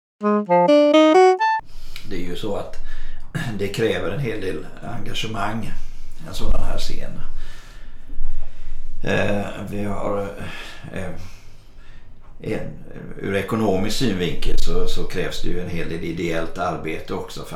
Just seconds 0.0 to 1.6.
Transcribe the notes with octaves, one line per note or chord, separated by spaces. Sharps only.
G#3
F3
D4
D#4
F#4
A5